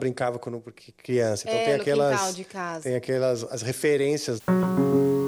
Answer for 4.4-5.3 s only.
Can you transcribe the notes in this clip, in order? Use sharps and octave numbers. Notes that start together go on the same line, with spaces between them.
F#3
F#3
C#3
C#3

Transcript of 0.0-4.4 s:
brincava quando criança. Então É, tem aquelas de casa. tem aquelas as referências